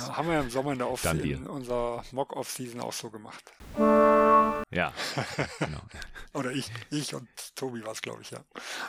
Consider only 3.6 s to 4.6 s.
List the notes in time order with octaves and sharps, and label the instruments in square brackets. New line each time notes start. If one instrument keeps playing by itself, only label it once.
[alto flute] A3 [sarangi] D4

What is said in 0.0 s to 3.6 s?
Ja, haben wir ja im Sommer in der Off-Season, unserer Mock-Off-Season auch so gemacht.